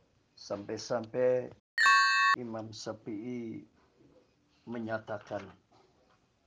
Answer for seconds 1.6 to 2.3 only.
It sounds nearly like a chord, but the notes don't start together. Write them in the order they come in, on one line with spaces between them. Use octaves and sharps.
A#6 A6 G6 C#6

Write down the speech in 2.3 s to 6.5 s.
Imam Syafi'i menyatakan